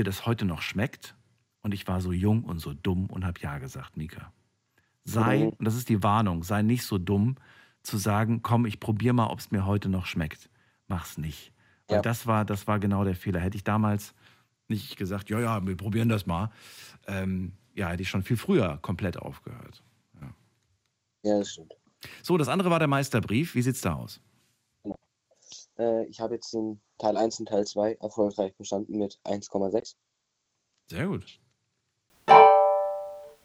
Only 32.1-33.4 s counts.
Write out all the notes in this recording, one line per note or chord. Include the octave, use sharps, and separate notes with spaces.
A4 D5 G5 B5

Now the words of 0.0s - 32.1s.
das heute noch schmeckt? Und ich war so jung und so dumm und habe ja gesagt, Mika. Sei, Mhm. und das ist die Warnung, sei nicht so dumm zu sagen, komm, ich probiere mal, ob es mir heute noch schmeckt. Mach's nicht. Und Ja. das war, das war genau der Fehler. Hätte ich damals nicht gesagt, ja, ja, wir probieren das mal, ähm, ja, hätte ich schon viel früher komplett aufgehört. Ja, das stimmt. So, das andere war der Meisterbrief. Wie sieht's da aus? Äh, ich habe jetzt den Teil 1 und Teil 2 erfolgreich bestanden mit 1,6. Sehr gut.